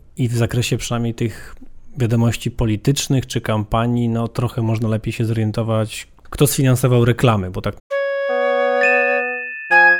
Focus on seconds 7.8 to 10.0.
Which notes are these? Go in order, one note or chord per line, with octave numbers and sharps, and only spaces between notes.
C#5
B3
A6 D#7 E7
F3 G#5 G#6 D#7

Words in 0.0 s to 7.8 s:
i w zakresie przynajmniej tych wiadomości politycznych czy kampanii, no trochę można lepiej się zorientować, kto sfinansował reklamy, bo tak